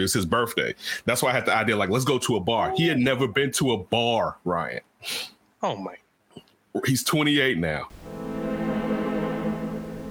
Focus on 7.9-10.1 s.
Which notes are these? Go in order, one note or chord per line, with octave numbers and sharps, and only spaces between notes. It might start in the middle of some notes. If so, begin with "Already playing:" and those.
E3 G#3 A3 C4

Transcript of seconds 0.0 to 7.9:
It was his birthday. That's why I had the idea. Like, let's go to a bar. He had never been to a bar. Ryan. Oh my. He's 28 now.